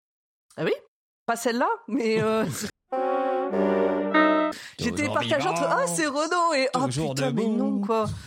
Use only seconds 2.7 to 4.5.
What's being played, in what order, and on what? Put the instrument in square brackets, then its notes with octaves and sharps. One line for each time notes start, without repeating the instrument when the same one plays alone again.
[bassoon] C4 [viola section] C#4 F#4
[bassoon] F#2 [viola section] G3 D4 A#4
[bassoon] F#2 [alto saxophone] D#4 [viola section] E5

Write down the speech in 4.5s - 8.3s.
j'étais partagée entre ah c'est Renault et oh putain mais non quoi.